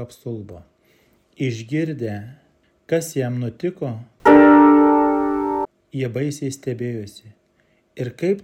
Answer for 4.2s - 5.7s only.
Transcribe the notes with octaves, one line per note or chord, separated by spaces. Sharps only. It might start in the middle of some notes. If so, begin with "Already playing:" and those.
D4 G4 A4 A#4